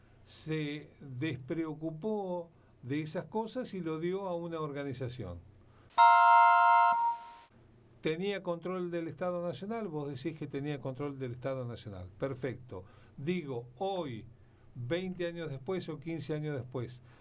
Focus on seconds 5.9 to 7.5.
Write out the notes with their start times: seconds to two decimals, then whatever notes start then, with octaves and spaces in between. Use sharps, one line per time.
5.98 F5 A#5 C6 E6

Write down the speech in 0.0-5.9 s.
se despreocupó de esas cosas y lo dio a una organización.